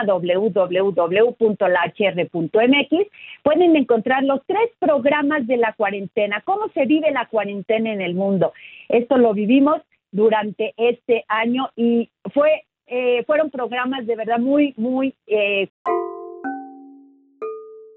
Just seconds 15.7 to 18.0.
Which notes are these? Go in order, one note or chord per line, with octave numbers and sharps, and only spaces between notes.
F4 G4 A4 F5 C6
C#4
A4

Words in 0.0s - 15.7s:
www.lahr.mx. Pueden encontrar los tres programas de la cuarentena, cómo se vive la cuarentena en el mundo. Esto lo vivimos durante este año y fue eh, fueron programas de verdad muy, muy eh,